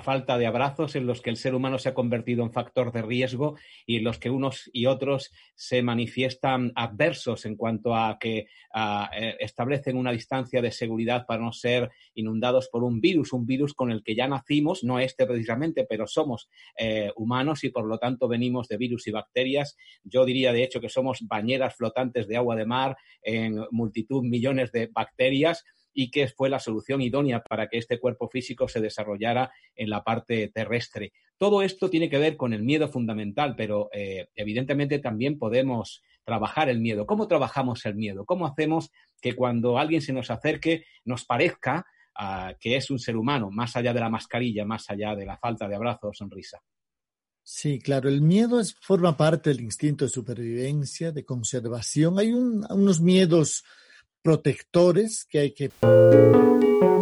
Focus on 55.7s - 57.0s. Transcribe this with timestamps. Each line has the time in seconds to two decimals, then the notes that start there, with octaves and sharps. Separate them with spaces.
55.83 A#2 A4 C5
56.12 D4 G#4 A4
56.33 B3
56.62 G#4
56.81 F#3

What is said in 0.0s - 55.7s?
falta de abrazos, en los que el ser humano se ha convertido en factor de riesgo y en los que unos y otros se manifiestan adversos en cuanto a que eh, establecen una distancia de seguridad para no ser inundados por un virus, un virus con el que ya nacimos, no este precisamente, pero somos eh, humanos y por lo tanto venimos de virus y bacterias. Yo diría de hecho que somos bañeras flotantes de agua de mar en multitud millones de bacterias y que fue la solución idónea para que este cuerpo físico se desarrollara en la parte terrestre. Todo esto tiene que ver con el miedo fundamental, pero eh, evidentemente también podemos trabajar el miedo. ¿Cómo trabajamos el miedo? ¿Cómo hacemos que cuando alguien se nos acerque nos parezca ah, que es un ser humano, más allá de la mascarilla, más allá de la falta de abrazo o sonrisa? Sí, claro, el miedo es, forma parte del instinto de supervivencia, de conservación. Hay unos miedos protectores que hay que